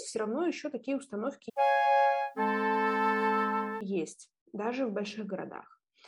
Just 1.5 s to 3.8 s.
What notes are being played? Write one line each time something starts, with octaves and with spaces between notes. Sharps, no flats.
C#5 F5 G#5
G#3 C4 A4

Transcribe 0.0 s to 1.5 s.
все равно еще такие установки